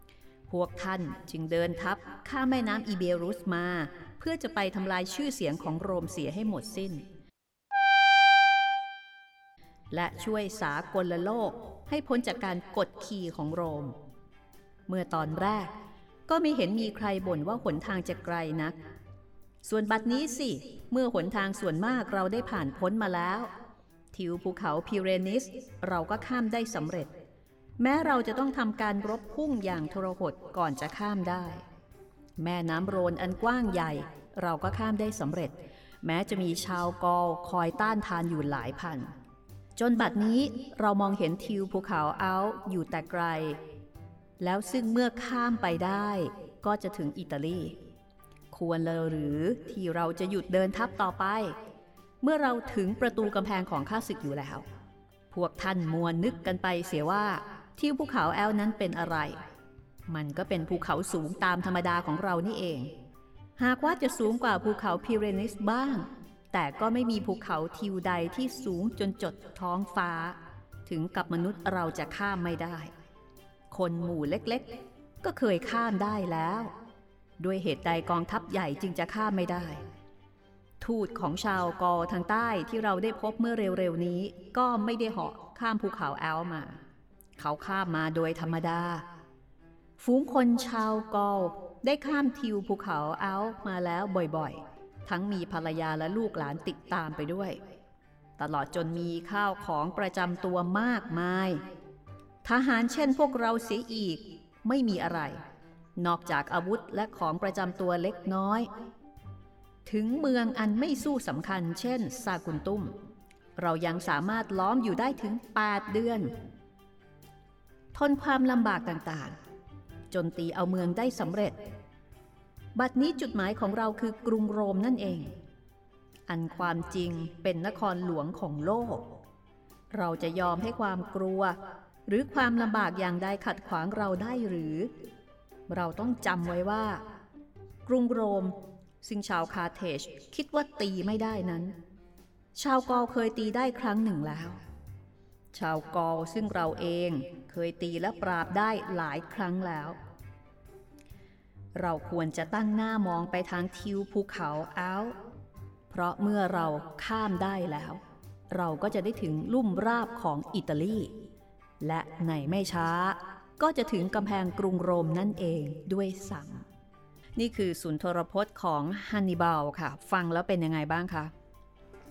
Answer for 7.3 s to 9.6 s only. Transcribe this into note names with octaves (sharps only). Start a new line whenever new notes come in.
G5